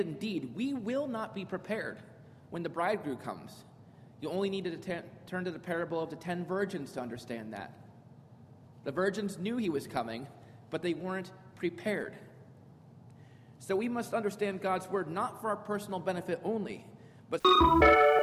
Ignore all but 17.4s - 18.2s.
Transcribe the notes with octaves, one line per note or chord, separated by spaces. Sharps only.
F#4 D#6
D2 E4
A4 D5 F#5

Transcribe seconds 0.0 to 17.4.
in deed, we will not be prepared when the bridegroom comes. You only need to turn to the parable of the ten virgins to understand that. The virgins knew he was coming, but they weren't prepared. So we must understand God's word not for our personal benefit only, but